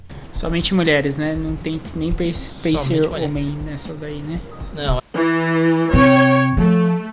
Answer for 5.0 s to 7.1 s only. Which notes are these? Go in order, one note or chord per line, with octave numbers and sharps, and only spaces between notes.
E3
C3 C#5 G5
F3 A3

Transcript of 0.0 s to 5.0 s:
Somente mulheres, né? Não tem nem pace- pacer homem nessa daí, né? Não,